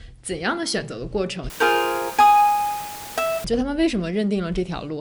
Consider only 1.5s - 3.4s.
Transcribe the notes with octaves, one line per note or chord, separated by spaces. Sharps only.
F4 G#4 A#4 C5
G#5 D#6
E5